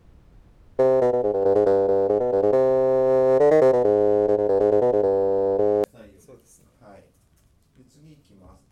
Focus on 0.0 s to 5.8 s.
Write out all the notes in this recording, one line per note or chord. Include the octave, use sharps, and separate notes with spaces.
C3
B2
B2
G#2
G2
G2
G#2
G2
G2
G#2
B2
G2
G#2
C3
D3
D#3
C3
B2
G#2
G#2
G#2
G2
G#2
G#2
B2
G#2
G2
G#2